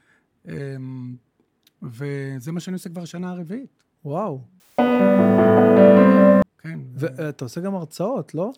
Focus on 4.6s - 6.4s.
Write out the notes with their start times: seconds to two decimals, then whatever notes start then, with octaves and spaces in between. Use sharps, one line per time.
4.78 B3
4.99 G3
5.19 A2
5.38 A2
5.57 B3
5.76 G3
5.97 C4
6.16 G3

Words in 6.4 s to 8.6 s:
כן. ואתה עושה גם הרצאות, לא?